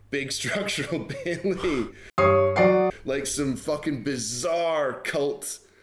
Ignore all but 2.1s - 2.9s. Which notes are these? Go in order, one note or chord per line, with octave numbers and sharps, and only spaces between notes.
G2 C#5 D#6 C7
F#3 D5 F#5 C7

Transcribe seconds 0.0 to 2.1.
big structural bailey